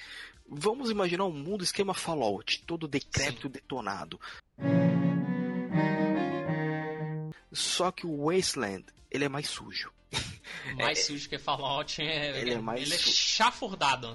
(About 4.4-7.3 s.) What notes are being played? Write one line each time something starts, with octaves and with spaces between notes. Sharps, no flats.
A#2 C#3 E3 F3 C#4
F#3 B3
D#3 F#3 G3 D#4
C#4 F4
D#3